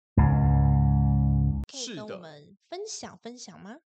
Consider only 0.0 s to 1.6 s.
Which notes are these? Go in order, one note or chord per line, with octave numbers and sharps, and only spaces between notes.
C#2 G#2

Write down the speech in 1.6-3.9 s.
可以跟我们分享分享吗？